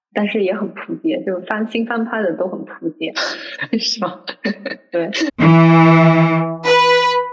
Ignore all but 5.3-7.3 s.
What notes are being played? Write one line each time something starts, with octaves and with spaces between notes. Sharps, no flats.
E3
B4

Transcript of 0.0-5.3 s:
但是也很扑街，就是翻新翻拍的都很扑街，是吗？对，